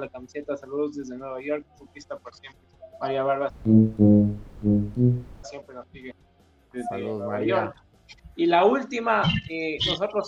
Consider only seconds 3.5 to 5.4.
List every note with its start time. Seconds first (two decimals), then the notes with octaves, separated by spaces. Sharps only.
3.66 A2
3.99 G#2
4.64 G#2
4.97 B2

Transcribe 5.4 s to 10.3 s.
siempre nos sigue desde Saludos, Nueva María. York. Y la última, eh, nosotros